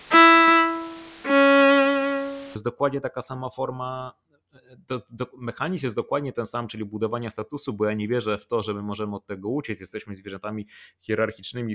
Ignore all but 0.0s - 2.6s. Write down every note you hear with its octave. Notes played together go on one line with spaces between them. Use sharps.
E4
C#4